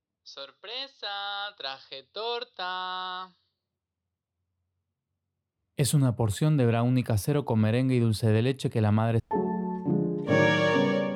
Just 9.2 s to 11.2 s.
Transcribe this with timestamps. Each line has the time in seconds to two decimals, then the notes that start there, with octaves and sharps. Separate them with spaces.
9.31 F#3 A3 A5
9.85 D3 F3 G#3
10.28 A2 D#3 F#3 A#4 C#5 D5
10.74 C#3 G3 B3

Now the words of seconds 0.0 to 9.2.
Sorpresa, traje torta. Es una porción de brownie casero con merengue y dulce de leche que la madre